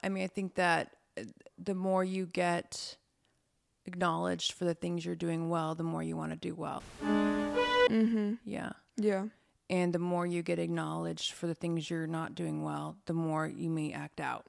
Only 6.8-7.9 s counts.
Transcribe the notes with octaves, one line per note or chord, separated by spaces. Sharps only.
G#3 D4
B4